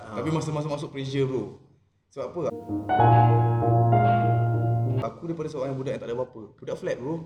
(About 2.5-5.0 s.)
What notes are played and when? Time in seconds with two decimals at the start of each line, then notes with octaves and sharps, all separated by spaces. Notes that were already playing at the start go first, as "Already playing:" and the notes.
Already playing: G#2 A#3
2.69 G#2
2.89 F#5
2.99 A#2 G#5
3.30 A#3
3.62 A#2
3.92 G#3 F5
4.23 A#2
4.54 A#2
4.86 C3